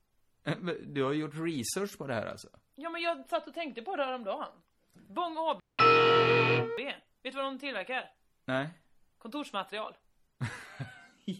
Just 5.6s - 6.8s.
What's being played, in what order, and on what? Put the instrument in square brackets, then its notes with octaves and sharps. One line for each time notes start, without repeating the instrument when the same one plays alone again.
[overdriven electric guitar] B2 G#4 [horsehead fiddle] A#4 [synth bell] E6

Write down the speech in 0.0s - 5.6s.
Men Du har gjort research på det här alltså? Ja men jag satt och tänkte på det häromdagen. Bång AB.